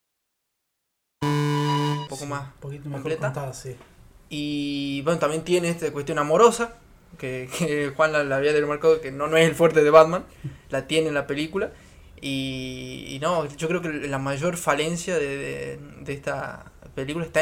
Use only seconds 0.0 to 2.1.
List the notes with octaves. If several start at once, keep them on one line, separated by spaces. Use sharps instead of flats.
D3 B5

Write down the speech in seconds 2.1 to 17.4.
poco Sí, más poquito completa. contada, sí. y bueno, también tiene esta cuestión amorosa, que, que Juan la, la había demarcado que no, no es el fuerte de Batman, la tiene en la película. Y, y no, yo creo que la mayor falencia de, de- de esta película está